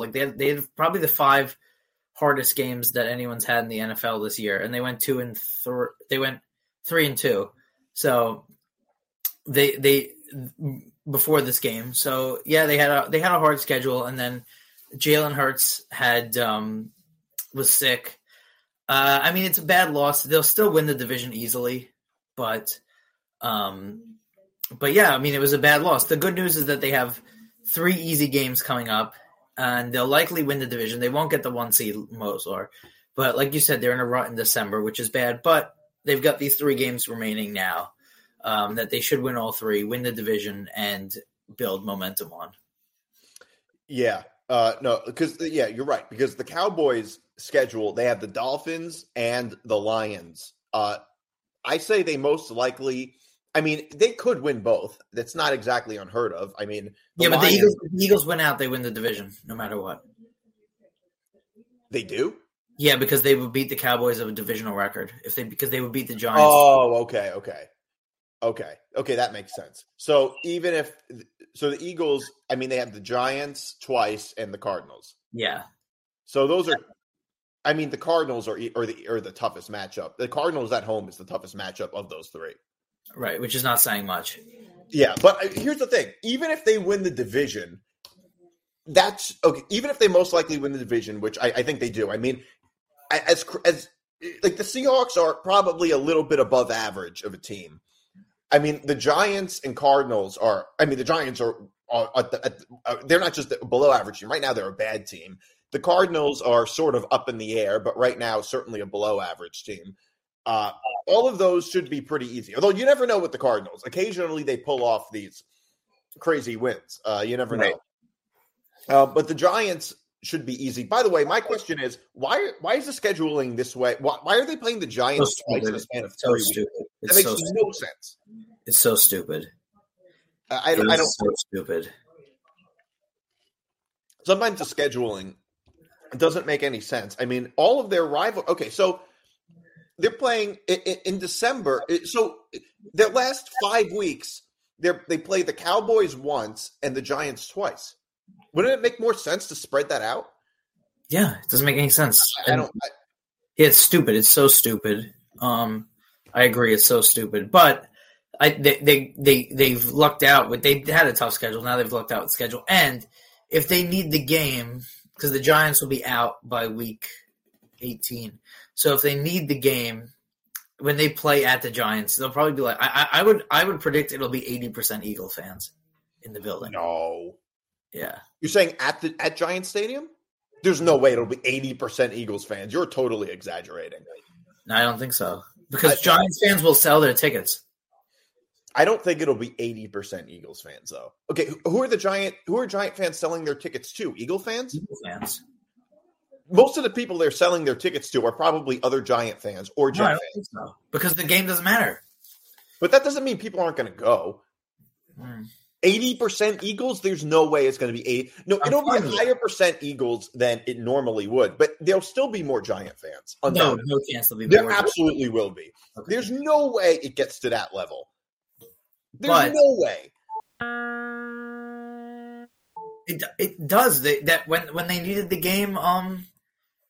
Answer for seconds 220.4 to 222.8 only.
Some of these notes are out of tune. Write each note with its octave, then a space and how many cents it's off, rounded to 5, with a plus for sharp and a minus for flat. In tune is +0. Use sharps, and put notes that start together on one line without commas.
A#3 +40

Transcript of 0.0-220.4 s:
Like they have, they have probably the five hardest games that anyone's had in the NFL this year, and they went two and three. They went three and two. So they they before this game. So yeah, they had a they had a hard schedule, and then Jalen Hurts had um was sick. Uh, I mean, it's a bad loss. They'll still win the division easily, but um, but yeah, I mean, it was a bad loss. The good news is that they have three easy games coming up, and they'll likely win the division. They won't get the one seed, Mosler, but like you said, they're in a rut in December, which is bad. But they've got these three games remaining now um, that they should win all three, win the division, and build momentum on. Yeah. Uh, no, because yeah, you're right. Because the Cowboys schedule, they have the Dolphins and the Lions. Uh, I say they most likely. I mean, they could win both. That's not exactly unheard of. I mean, Yeah, but the Eagles, the Eagles win out, they win the division no matter what. They do. Yeah, because they would beat the Cowboys of a divisional record if they because they would beat the Giants. Oh, okay, okay, okay, okay. That makes sense. So even if so, the Eagles. I mean, they have the Giants twice and the Cardinals. Yeah. So those are. I mean, the Cardinals are or the or the toughest matchup. The Cardinals at home is the toughest matchup of those three. Right, which is not saying much. Yeah, but uh, here's the thing: even if they win the division, that's okay. Even if they most likely win the division, which I, I think they do. I mean, as as like the Seahawks are probably a little bit above average of a team. I mean, the Giants and Cardinals are. I mean, the Giants are. are at the, uh, they're not just below average team right now. They're a bad team. The Cardinals are sort of up in the air, but right now certainly a below average team. Uh, all of those should be pretty easy. Although you never know with the Cardinals. Occasionally they pull off these crazy wins. Uh, you never know. Uh, but the Giants should be easy. By the way, my question is why why is the scheduling this way? Why, why are they playing the Giants so twice in a span of so three stupid. weeks? It's That makes so no sense. It's so stupid. I, I don't. I don't. so stupid. Sometimes the scheduling doesn't make any sense. I mean, all of their rival. Okay, so they're playing in, in, December. So their last five weeks, they they play the Cowboys once and the Giants twice. Wouldn't it make more sense to spread that out? Yeah, it doesn't make any sense. I And- don't. I, Yeah, it's stupid. It's so stupid. Um, I agree. It's so stupid. But I they they, they they've lucked out. With they had a tough schedule. Now they've lucked out with schedule. And if they need the game, because the Giants will be out by week eighteen, so if they need the game when they play at the Giants, they'll probably be like I I, would I would predict it'll be eighty percent Eagle fans in the building. no, Yeah. you're saying at the at Giant Stadium? There's no way it'll be eighty percent Eagles fans. You're totally exaggerating. No, I don't think so. Because I- Giants fans will sell their tickets. I don't think it'll be eighty percent Eagles fans though. Okay, who- are the Giant? Who are Giant fans selling their tickets to? Eagle fans? Eagle fans. Most of the people they're selling their tickets to are probably other Giant fans or No, I don't fans. so. Because the game doesn't matter. But that doesn't mean people aren't going to go. Hmm. Eighty percent Eagles. There's no way it's going to be eighty. No, I'm it'll be a higher percent Eagles than it normally would. But there'll still be more Giant fans. No, no chance they'll be there absolutely will be. Okay. There's no way it gets to that level. There's But- no way.